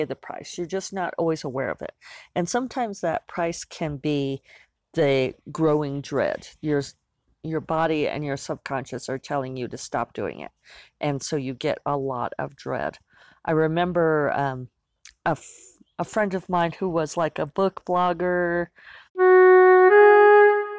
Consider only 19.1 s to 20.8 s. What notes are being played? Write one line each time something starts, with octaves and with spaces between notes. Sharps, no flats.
F#4
G#4